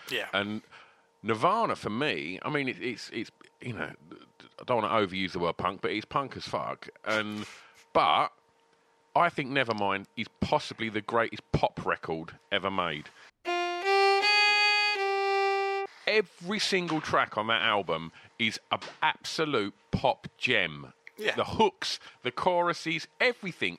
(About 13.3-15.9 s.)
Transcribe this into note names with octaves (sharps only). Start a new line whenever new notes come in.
F4
G4
G#4
G4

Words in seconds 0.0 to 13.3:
Yeah. And Nirvana for me, I mean, it, it's it's you know I don't want to overuse the word punk, but it's punk as fuck. And but I think Nevermind is possibly the greatest pop record ever made.